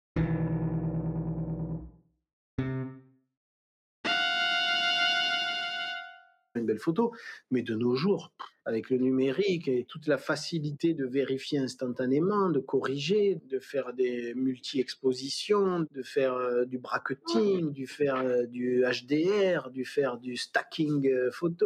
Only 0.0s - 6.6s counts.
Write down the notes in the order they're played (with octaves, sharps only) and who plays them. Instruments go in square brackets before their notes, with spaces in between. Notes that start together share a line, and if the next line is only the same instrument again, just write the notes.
[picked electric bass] B1 D#3 E3
C3
[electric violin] F5 F#5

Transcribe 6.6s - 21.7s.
une belle photo. Mais de nos jours, avec le numérique et toute la facilité de vérifier instantanément, de corriger, de faire des multi-expositions, de faire euh, du bracketing, du faire euh, du HDR, du faire du stacking euh, photo.